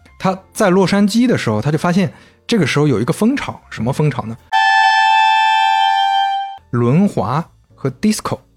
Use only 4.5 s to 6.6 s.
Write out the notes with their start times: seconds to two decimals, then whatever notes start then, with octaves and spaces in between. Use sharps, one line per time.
4.53 G5 A5
4.84 G5